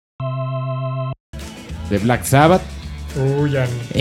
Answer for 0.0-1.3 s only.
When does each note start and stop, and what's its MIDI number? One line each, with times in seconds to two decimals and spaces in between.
0.20 1.12 48
0.20 1.12 76
0.20 1.12 84
0.20 1.12 88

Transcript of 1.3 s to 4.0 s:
de Black Sabbath. Uy, ya no.